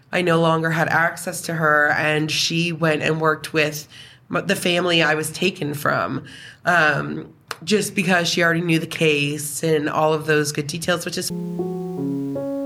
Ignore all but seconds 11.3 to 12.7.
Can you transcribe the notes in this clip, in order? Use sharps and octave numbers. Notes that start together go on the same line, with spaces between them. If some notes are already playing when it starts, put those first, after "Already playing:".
Already playing: F3 G#3
F#4
C#3
C#4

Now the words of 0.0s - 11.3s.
I no longer had access to her and she went and worked with the family I was taken from. Um, just because she already knew the case and all of those good details, which is